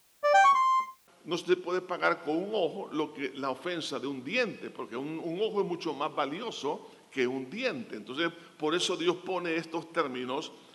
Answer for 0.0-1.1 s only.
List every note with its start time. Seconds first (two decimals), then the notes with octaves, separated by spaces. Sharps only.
0.24 D5
0.34 G5
0.44 C#6
0.55 C6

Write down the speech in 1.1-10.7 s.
no se puede pagar con un ojo lo que la ofensa de un diente, porque un, ojo es mucho más valioso que un diente. Entonces, por eso Dios pone estos términos